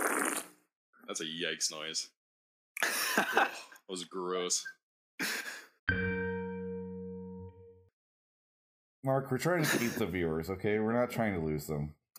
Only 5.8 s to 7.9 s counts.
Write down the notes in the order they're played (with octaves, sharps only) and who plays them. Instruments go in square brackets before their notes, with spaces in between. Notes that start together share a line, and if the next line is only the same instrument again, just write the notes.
[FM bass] F#2 [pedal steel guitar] A#4 G6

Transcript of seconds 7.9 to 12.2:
Mark, we're trying to keep the viewers, okay? We're not trying to lose them.